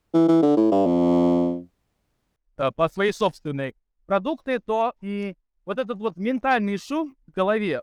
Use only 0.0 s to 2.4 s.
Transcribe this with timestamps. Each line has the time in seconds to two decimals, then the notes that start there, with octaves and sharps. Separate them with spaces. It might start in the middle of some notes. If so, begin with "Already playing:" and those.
0.14 E3
0.28 E3
0.42 D3
0.57 A2
0.72 G2
0.86 F2